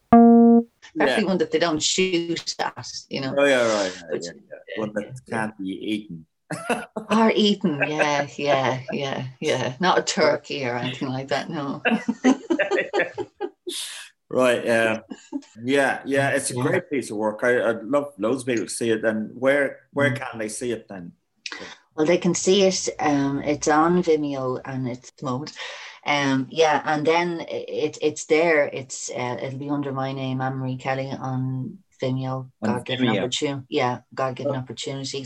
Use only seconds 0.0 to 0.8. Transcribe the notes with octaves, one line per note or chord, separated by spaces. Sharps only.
A#3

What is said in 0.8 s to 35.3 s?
Preferably yeah. one that they don't shoot at, you know. Oh, yeah, right. Yeah, Which- yeah, yeah. One that can't be eaten. Or eaten, yeah, yeah, yeah, yeah. Not a turkey or anything like that, no. Right. Yeah. Yeah. Yeah. It's a great piece of work. I, I'd love loads of people to see it. Then where where can they see it then? Well, they can see it. Um, it's on Vimeo and it's the moment. Um, yeah, and then it it's there. It's uh, it'll be under my name, Anne Marie Kelly, on Vimeo. God given opportunity. Yeah, God given opportunity.